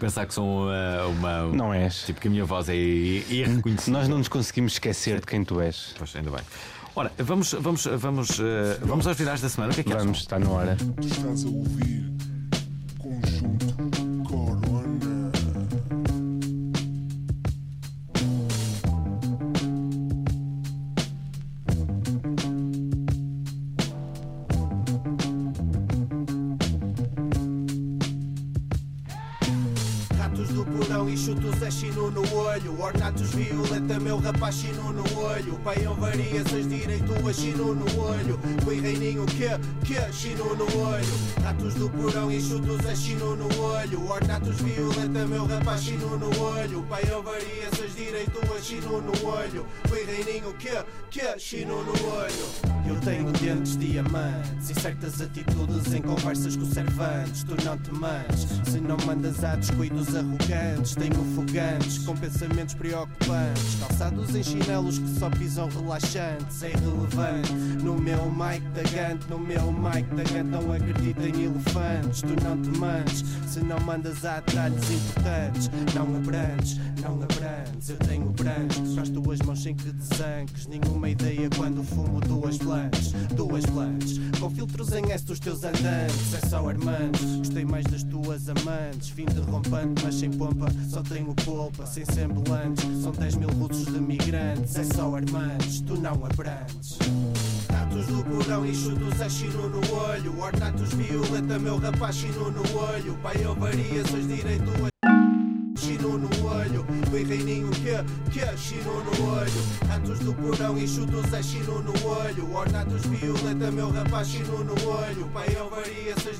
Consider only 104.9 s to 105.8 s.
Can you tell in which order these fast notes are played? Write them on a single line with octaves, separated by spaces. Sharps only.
A#3 G#3 D#4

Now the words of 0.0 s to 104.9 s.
pensar que sou uma. uma Não és. Tipo que a minha voz é irreconhecível. Nós não nos conseguimos esquecer de quem tu és. Pois, ainda bem. Ora, vamos, vamos, vamos, eh, vamos aos finais da semana. O que é que? Vamos, está na hora. Estás a ouvir chino no olho Ornatos violeta, meu rapaz chino no olho. Paião variações direito a chino no olho. Foi reininho que, que, chino no olho. Ratos do porão e chutos é chino no olho. Ornatos violeta, meu rapaz chino no olho. Paião variações direito a chino no olho. Foi reininho que, que, chino no olho. Eu tenho dentes diamantes e certas atitudes em conversas com servantes. Tu não te manches. Se não mandas a descuidos arrogantes. Tenho fogantes com pensamentos preocupantes. Calçados em chinelos que só pisam relaxantes. É irrelevante. No meu mic da Gante, no meu mic da Gante, não acredito em elefantes. Tu não te manches se não mandas a detalhes importantes. Não abrantes, não abrantes. Eu tenho brancos para as tuas mãos sem que desanques. Nenhuma ideia quando fumo duas plantas. Duas plantas com filtros em S dos teus andantes. É só armantes. Gostei mais das tuas amantes. Vim derrompante, mas sem pompa. Só tenho polpa, sem São 10 mil rutos de migrantes. É só armantes, tu não abrantes. Tatos do porão e chutos a chino no olho. Ornatos violeta, meu rapaz chino no olho. Pai eu variações direito a